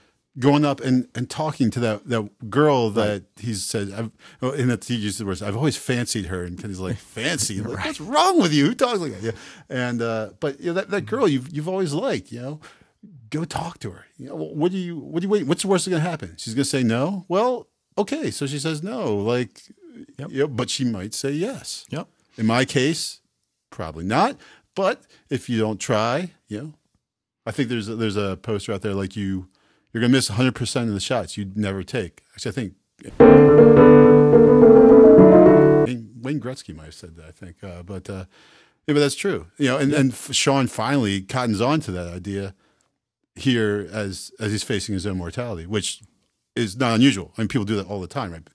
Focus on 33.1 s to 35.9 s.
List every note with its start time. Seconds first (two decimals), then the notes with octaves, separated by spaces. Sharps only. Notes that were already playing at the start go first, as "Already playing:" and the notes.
33.20 D3 A#3 C4
33.48 D3
33.58 A#3
33.77 D3 B3
34.05 D3
34.33 D3 A#3
34.47 B3
34.61 A3 A#3 C4
34.75 A#3 C4
34.89 A3 B3 C#4
35.03 C#4 D#4
35.18 F#3 D4 E4
35.32 D#4 F4
35.46 D3 E4 F#4